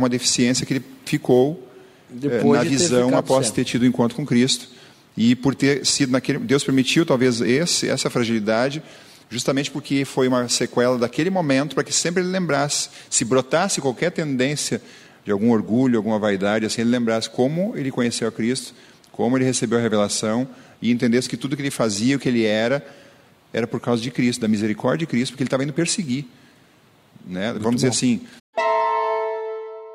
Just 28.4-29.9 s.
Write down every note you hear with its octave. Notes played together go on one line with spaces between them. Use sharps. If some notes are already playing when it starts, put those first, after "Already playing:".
A4 E5 A#5 C6